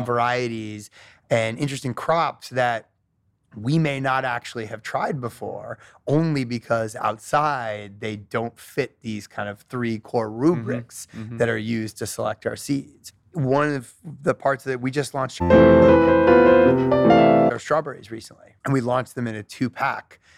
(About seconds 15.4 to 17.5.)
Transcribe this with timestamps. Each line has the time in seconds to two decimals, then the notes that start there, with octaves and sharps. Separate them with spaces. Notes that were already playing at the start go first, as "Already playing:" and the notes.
Already playing: F2 A5
15.50 C3 E3 A3 C4 C5
15.82 C5
15.88 E3 B4
16.08 C5
16.27 B3 F4 B4
16.46 C5
16.65 C3
16.92 D5
17.04 E3 A3
17.10 F5
17.17 E5